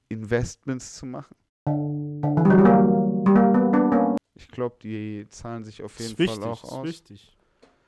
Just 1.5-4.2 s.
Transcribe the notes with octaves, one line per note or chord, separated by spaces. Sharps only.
D3
D3
E3
G3
F#3
G3
A#3
G3
A#3
B3
B3 D4
A#3 C#4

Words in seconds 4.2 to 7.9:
Ich glaube, die zahlen sich auf jeden ist wichtig, Fall auch ist aus. wichtig.